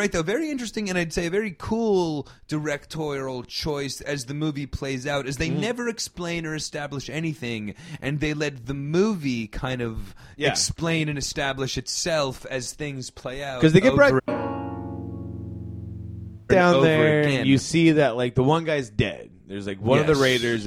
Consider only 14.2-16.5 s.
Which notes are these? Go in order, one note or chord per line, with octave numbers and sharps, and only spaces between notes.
F2 A2 C#3 A#3 C#4 D4